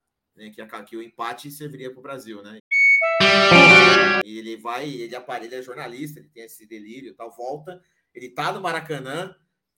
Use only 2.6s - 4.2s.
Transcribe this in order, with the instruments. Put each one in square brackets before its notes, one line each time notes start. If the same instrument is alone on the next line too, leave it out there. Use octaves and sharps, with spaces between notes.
[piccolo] C#7
E5
[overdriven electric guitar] G3
[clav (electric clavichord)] F3 C#4 [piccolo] D7
[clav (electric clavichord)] F#4 F#5
[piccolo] G#6